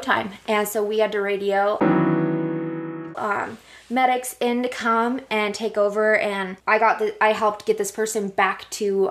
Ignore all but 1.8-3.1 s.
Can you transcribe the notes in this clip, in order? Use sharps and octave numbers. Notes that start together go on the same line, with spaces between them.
D#3 E3 F#3 B3 C#4 D4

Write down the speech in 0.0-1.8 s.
time. And so we had to radio